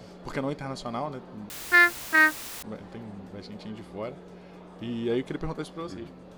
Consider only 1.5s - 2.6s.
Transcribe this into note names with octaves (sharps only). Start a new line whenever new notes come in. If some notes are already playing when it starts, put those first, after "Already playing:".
F4
D#4